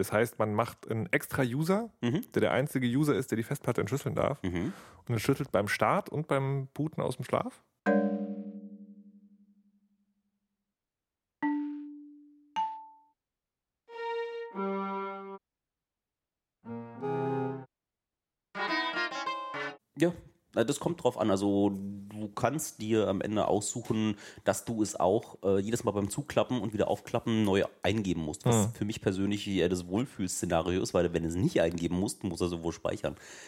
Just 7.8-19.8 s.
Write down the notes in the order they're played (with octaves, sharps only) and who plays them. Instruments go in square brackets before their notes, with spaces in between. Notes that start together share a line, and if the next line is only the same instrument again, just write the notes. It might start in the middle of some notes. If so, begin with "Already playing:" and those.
[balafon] G3 G#3 D4 A#4 C#5 D5
D4
A5
[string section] A#4
G3
[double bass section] A#2 A#3
[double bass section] C3 E3 [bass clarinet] G#4
[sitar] G3 G#3 F#4
B3 D#4 E4
A#3 F4
C4 C#4
C5
C#3